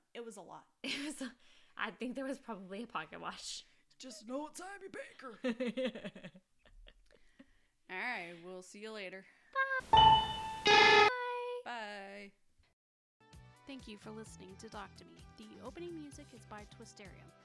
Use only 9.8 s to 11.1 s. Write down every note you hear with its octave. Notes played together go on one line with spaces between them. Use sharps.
A5 F#7
G#4 A4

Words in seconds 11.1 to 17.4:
Bye. Bye. Thank you for listening to Doc to Me. The opening music is by Twisterium.